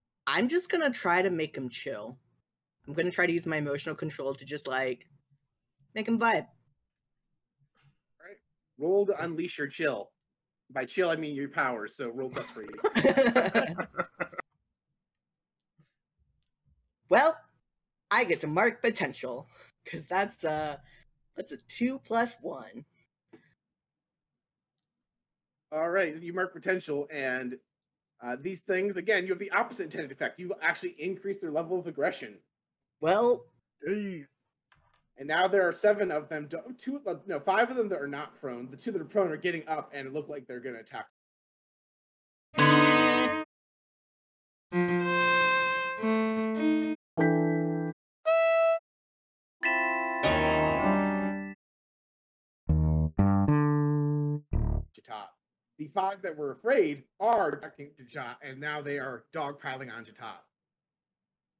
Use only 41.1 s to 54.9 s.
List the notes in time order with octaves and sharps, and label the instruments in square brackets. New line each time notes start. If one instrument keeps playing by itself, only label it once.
[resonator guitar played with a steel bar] D3 [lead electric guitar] B3 [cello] D#4 [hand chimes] C6 G#6
[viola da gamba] F3
C5
A3
D#4
[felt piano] E3 D4 A4 G5 G6 B6
[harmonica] E5
[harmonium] C4 E4 F4 [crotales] A6 B6 E7
[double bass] D#2 D#3 [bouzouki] F#3 C#4 D#4
[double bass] G3 D4
[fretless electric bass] D#2
G2
D3
D1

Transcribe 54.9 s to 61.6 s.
Jatat. The five that were afraid are attacking Jatat, and now they are dogpiling on Jatat.